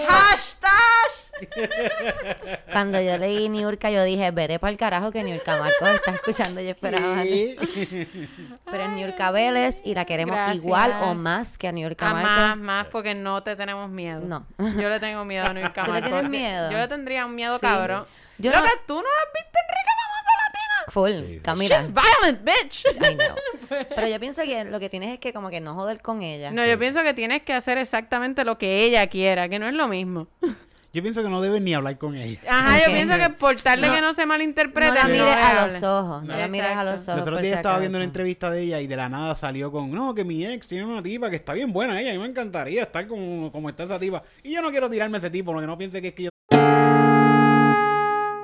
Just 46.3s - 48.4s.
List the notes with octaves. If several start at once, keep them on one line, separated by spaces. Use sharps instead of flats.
D3 A#3 G#4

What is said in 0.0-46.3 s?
¡Hashtag! cuando yo leí Niurka, yo dije, vete para el carajo que Niurka Marcos está escuchando Yo Esperaba Más de Ti. Pero es Niurka Vélez y la queremos Gracias. igual o más que a Niurka Marcos. más, más, porque no te tenemos miedo. No. Yo le tengo miedo a Nurka ¿Tú le Marcos. tienes miedo? Yo le tendría un miedo, Sí. cabrón. Yo Yo no- tú no la has visto en Rica Latina. Full, Sí, sí. Camila. She's violent, bitch. I know. Pero yo pienso que lo que tienes es que como que no joder con ella. No, yo pienso que tienes que hacer exactamente lo que ella quiera, que no es lo mismo. Yo pienso que no deben ni hablar con ella. Ajá, yo pienso que por tal de No. que no se malinterprete, no la mires a los ojos, no, la mires a los ojos. Los otros por días estaba viendo una entrevista de ella y de la nada salió con, no, que mi ex tiene una tipa que está bien buena ella, a mí me encantaría estar como, como está esa tipa. Y yo no quiero tirarme a ese tipo, porque no piense que es que yo